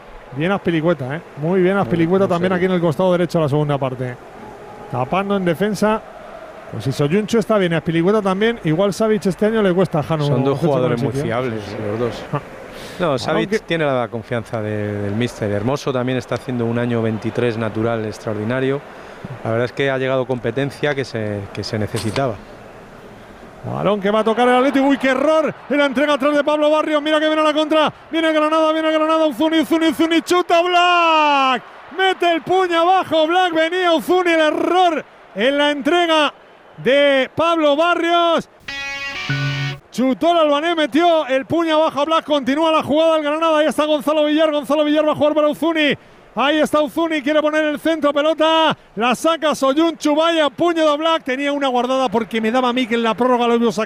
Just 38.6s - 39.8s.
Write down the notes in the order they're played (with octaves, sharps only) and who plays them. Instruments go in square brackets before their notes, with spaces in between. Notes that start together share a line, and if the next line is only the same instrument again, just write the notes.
[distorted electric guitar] C#4
F#4 D5
[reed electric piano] C#3 F#6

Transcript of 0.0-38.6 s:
Bien Aspilicueta, ¿eh? Muy bien Aspilicueta también aquí en el costado derecho de la segunda parte. Tapando en defensa Pues si Soyunchu está bien, a Spilicueta también, igual Savic este año le cuesta a Jano. Son dos jugadores muy fiables, los dos. No, Savic tiene la confianza de- del míster. Hermoso también está haciendo un año 23 natural extraordinario. La verdad es que ha llegado competencia que se, que se necesitaba. Balón que va a tocar el Atlético. Uy, qué error. En la entrega atrás de Pablo Barrios. Mira que viene a la contra. Viene Granada, viene Granada. Uzuni, Uzuni, Uzuni. Chuta Black. Mete el puño abajo. Black venía Uzuni. El error en la entrega de Pablo Barrios.